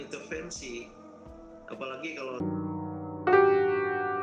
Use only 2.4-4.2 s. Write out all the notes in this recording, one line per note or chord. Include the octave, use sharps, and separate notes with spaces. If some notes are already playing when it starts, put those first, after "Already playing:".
Already playing: G2 D#3 F#3
F#4
G4